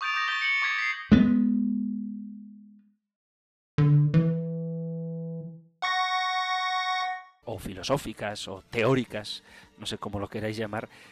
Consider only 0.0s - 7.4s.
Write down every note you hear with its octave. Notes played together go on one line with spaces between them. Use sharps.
C#6 D#6 G6 A6 D7 F7
D6 D#6 G6 A#6
C#6 G6 A6 B6 G7
C#7 F#7
C#6 D6 G#6 B6
B6 C7
G#3 B3
D3
E3
F#5 C#6 A#6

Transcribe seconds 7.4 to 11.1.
o filosóficas o teóricas, no sé cómo lo queráis llamar,